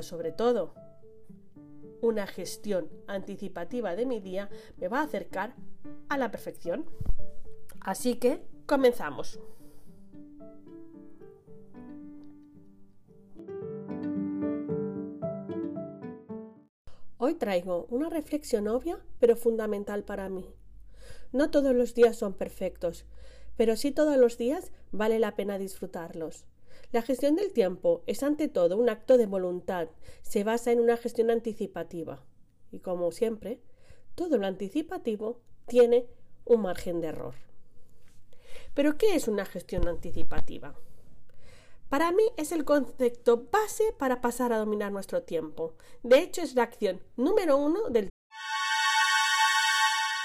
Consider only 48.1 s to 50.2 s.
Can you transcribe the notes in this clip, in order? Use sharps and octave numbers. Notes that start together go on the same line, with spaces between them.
A5 C#6 F#6 G6 A#6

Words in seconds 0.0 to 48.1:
sobre todo, una gestión anticipativa de mi día me va a acercar a la perfección. Así que comenzamos. Hoy traigo una reflexión obvia pero fundamental para mí. No todos los días son perfectos, pero sí todos los días vale la pena disfrutarlos. La gestión del tiempo es ante todo un acto de voluntad, se basa en una gestión anticipativa. Y como siempre, todo lo anticipativo tiene un margen de error. Pero ¿qué es una gestión anticipativa? Para mí es el concepto base para pasar a dominar nuestro tiempo. De hecho, es la acción número uno del